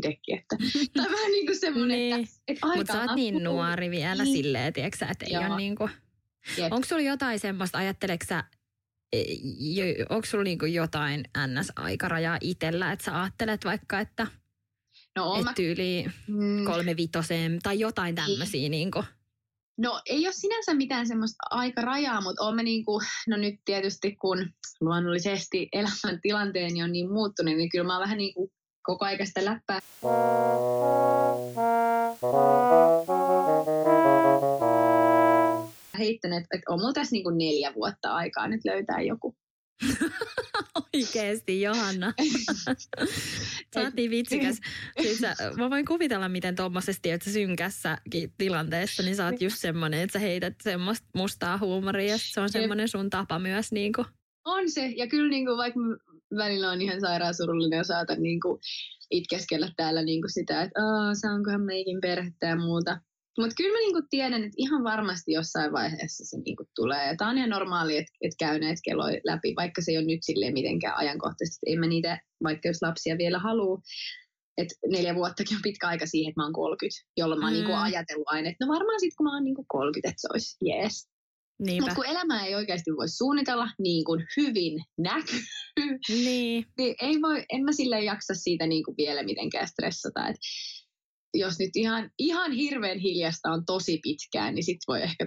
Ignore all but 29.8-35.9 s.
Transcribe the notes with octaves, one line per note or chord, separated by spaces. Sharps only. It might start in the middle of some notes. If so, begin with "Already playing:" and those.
B2 A#3
C#4
A#3
B2
C#3 B3
E3
F#3 C#4
F#3
D#3
D#3
D#3 E4
C#3
C#3
C#3
A#2 E4